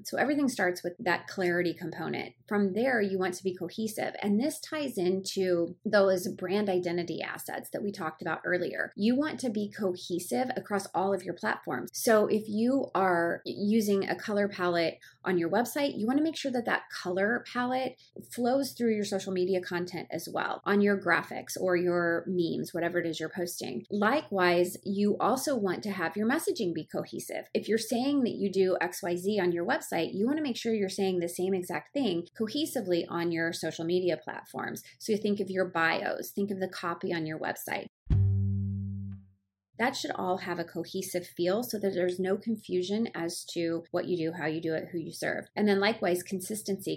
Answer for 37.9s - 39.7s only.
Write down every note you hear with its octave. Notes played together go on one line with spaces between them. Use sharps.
G2 G3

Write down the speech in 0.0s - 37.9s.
So everything starts with that clarity component. From there, you want to be cohesive, and this ties into those brand identity assets that we talked about earlier. You want to be cohesive across all of your platforms. So if you are using a color palette on your website, you want to make sure that that color palette flows through your social content as well on your graphics or your memes, whatever it is you're posting. Likewise, you also want to have your messaging be cohesive. If you're saying that you do XYZ on your website, you want to make sure you're saying the same exact thing cohesively on your social media platforms. So you think of your bios, think of the copy on your website.